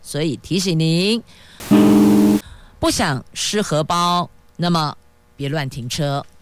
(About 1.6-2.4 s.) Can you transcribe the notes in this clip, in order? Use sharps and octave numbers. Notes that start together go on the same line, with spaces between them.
G#3 D4 D#4 F#4 G4 A4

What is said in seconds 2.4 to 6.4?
不想失荷包，那么别乱停车，